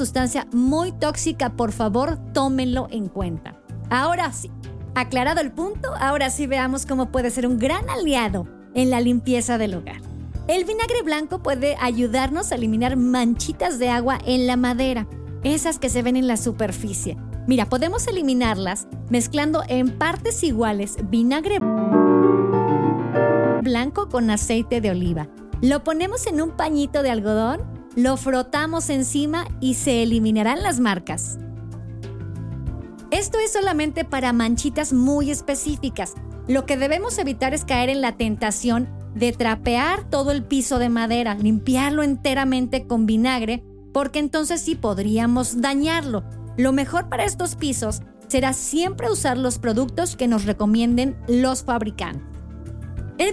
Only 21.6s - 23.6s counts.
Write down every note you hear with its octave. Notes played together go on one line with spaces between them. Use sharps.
F#3 A3
G3
F#3 D4 F#4 A#4
A#2
G3 G4
F#3
F#3 A#4 F#5 A5
D3
A2 C4
A#2
C3 G4 A#4 D5 F#5
A2
A#2 C4